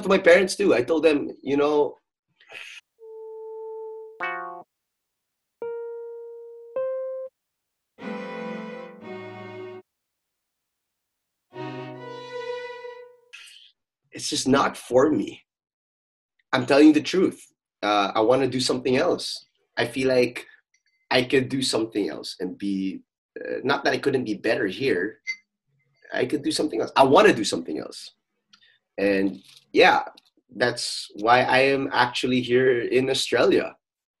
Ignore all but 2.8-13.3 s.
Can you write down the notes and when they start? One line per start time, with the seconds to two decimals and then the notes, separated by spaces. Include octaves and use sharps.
3.01 A4
4.20 F3 F#4
5.62 A#4
6.76 C5
7.99 F3 G3 A3 C4 B4
9.01 A2 G3 D#4 F#4
11.54 C3 D#4 F#4
11.96 A#4 B4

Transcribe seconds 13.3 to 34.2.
it's just not for me. I'm telling you the truth. Uh, I want to do something else. I feel like I could do something else and be, uh, not that I couldn't be better here. I could do something else. I want to do something else. And yeah, that's why I am actually here in Australia.